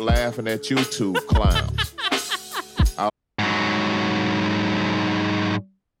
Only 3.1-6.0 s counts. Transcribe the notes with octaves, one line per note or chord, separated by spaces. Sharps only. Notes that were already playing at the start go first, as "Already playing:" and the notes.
G#2 F#3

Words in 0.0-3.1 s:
laughing at you two clowns." I